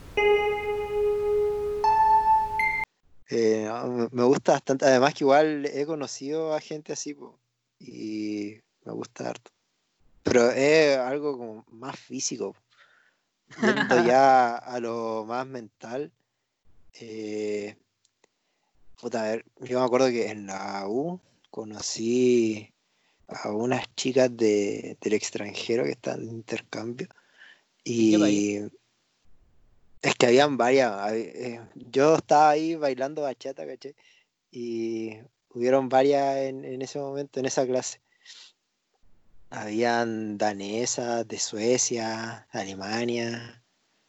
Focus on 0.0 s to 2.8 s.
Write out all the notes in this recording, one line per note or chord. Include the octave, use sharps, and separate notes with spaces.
G#4
A5
C7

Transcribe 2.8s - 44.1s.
Eh, me gusta bastante. Además que igual he conocido a gente así y me gusta harto. Pero es algo como más físico. Yendo ya a lo más mental. Eh, a ver, yo me acuerdo que en la U conocí a unas chicas de, del extranjero que están en intercambio. Y es que habían varias. Eh, yo estaba ahí bailando bachata, ¿caché? Y hubieron varias en, ese momento, en esa clase. Habían danesas de Suecia, Alemania.